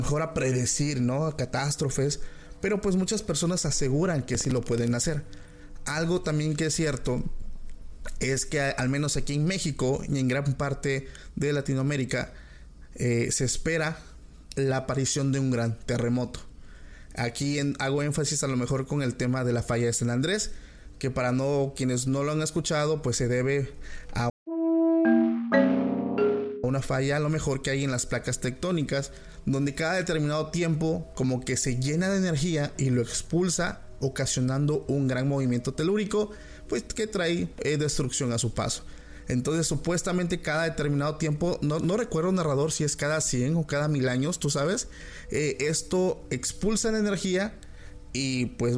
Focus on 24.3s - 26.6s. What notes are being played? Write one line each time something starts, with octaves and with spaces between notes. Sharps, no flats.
E4
A#3
G2 C#3 G3 A#3 C4 C#5
G#4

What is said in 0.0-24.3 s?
mejor a predecir, ¿no? A catástrofes. Pero pues muchas personas aseguran que sí lo pueden hacer. Algo también que es cierto es que al menos aquí en México y en gran parte de Latinoamérica eh, se espera la aparición de un gran terremoto. Aquí hago énfasis a lo mejor con el tema de la falla de San Andrés, que para no quienes no lo han escuchado, pues se debe a